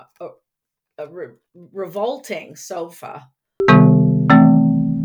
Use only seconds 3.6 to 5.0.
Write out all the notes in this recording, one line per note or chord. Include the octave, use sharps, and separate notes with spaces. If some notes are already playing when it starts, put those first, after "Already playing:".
Already playing: G4
C3 D#3 G3 B3
E3 A3 C4